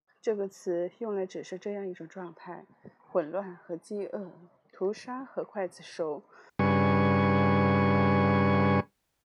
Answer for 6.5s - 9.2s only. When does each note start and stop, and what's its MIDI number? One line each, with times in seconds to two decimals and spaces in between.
6.59 8.80 43
6.59 8.80 49
6.59 8.80 55
6.59 8.80 71
6.59 8.80 80
6.59 8.80 85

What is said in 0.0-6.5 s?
这个词用来指示这样一种状态：混乱和饥饿，屠杀和刽子手。